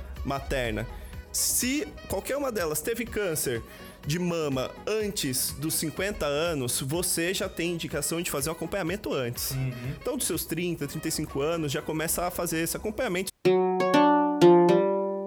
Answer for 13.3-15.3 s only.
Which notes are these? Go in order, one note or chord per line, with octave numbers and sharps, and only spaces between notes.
F#3
C#5
D4
F3
G3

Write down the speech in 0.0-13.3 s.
materna, se qualquer uma delas teve câncer de mama antes dos 50 anos, você já tem indicação de fazer um acompanhamento antes. Então, dos seus 30, 35 anos, já começa a fazer esse acompanhamento.